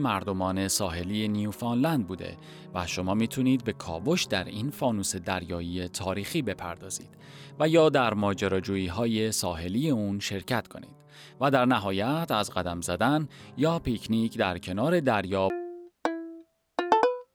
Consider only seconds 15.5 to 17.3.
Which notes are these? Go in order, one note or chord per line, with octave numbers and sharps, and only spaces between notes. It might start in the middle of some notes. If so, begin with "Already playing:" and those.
Already playing: F4
E4
F4
A4
B4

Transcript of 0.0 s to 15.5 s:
مردمان ساحلی نیوفانلند بوده و شما می‌تونید به کاوش در این فانوس دریایی تاریخی بپردازید و یا در ماجراجویی های ساحلی اون شرکت کنید و در نهایت از قدم زدن یا پیکنیک در کنار دریا